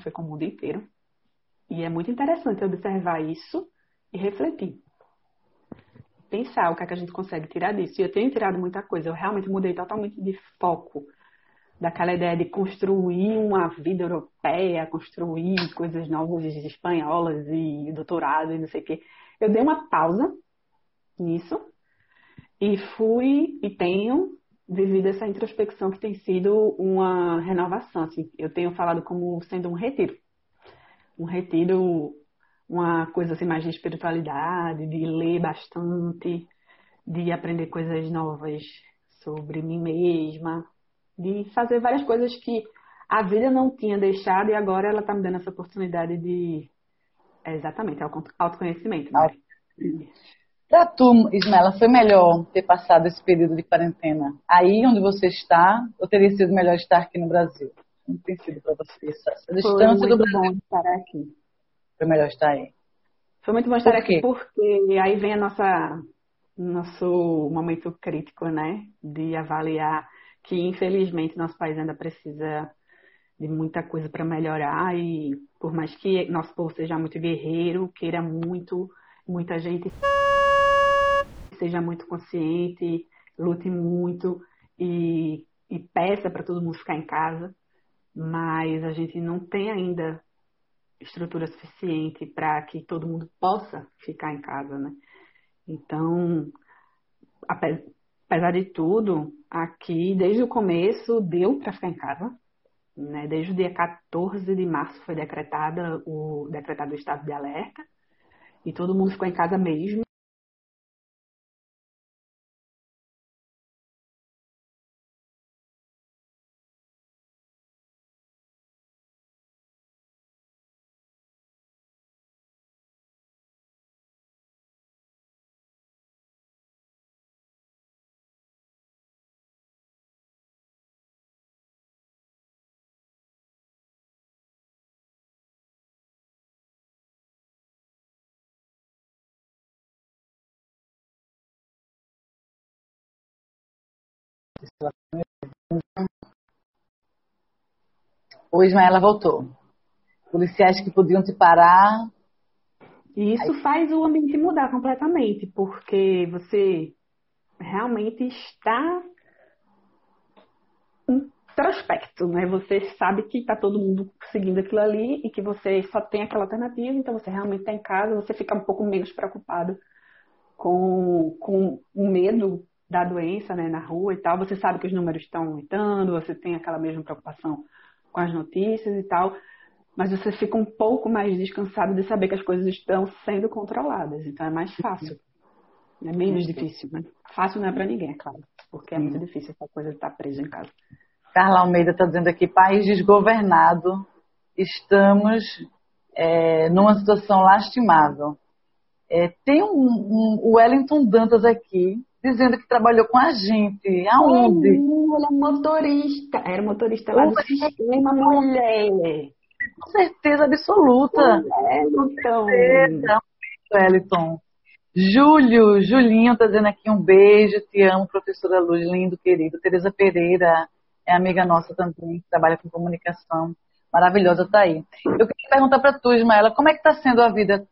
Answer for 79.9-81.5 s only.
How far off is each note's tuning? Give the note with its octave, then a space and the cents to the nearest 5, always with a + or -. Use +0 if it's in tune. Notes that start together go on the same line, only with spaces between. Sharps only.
C#5 +20